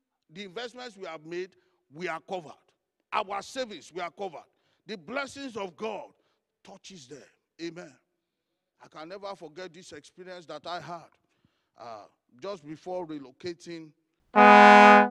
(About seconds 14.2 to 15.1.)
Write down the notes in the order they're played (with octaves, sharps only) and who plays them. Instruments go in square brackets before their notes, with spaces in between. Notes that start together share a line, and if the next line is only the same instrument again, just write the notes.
[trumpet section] G#3 B3